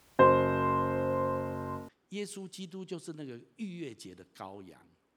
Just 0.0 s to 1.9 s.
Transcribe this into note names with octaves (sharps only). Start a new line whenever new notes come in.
F#1 C5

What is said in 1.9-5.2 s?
耶稣基督就是那个逾越节的羔羊。